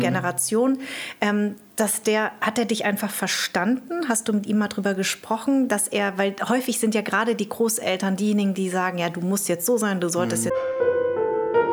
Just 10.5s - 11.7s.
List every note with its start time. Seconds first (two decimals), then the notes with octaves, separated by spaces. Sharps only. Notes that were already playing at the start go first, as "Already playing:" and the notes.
Already playing: C5
10.80 B4
11.16 A4
11.54 A#4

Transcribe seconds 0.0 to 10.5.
Generation, ähm, dass der, hat er dich einfach verstanden? Hast du mit ihm mal drüber gesprochen, dass er, weil häufig sind ja gerade die Großeltern diejenigen, die sagen, ja, du musst jetzt so sein, du solltest mhm.